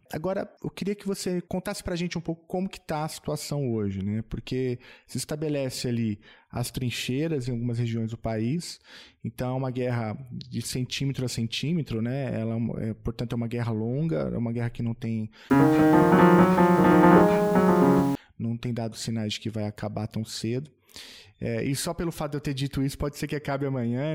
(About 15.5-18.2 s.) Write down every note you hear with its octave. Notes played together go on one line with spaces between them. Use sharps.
C#3
D#3
D#3
F3
D#3
F#3
F3
F#3
F3
D#3
F3
D#3
F3
F#3
G#3
F#3
F3
C#3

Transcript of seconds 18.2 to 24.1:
não tem dado sinais de que vai acabar tão cedo. É, e só pelo fato de eu ter dito isso, pode ser que acabe amanhã,